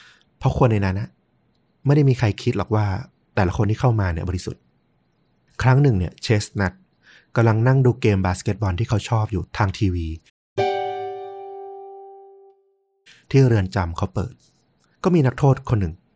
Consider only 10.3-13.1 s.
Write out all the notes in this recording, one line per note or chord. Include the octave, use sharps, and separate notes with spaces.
G4 D5 F#5 G5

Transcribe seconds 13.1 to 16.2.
ที่เรือนจำเขาเปิดก็มีนักโทษคนหนึ่ง